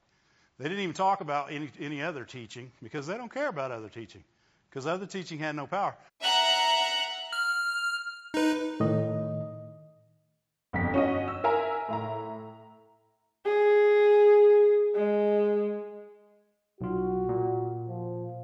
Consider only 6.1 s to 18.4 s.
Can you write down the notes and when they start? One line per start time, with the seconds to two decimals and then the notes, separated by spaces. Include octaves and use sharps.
6.22 E5 F#5 A#5 F#6
7.33 F6
8.34 D#4 B4
8.80 A2 D#3 D#5
10.73 G1 F2 B2 B6
10.94 C#4 F#4 D#5
11.28 E6
11.44 A#4 E5 G#5 A#5
11.88 A2 E5 A#5
13.45 G#4
14.95 G#3
16.81 B1 F4 F#4
17.29 A#2
17.88 F3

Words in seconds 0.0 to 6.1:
They didn't even talk about any, any other teaching because they don't care about other teaching because other teaching had no power.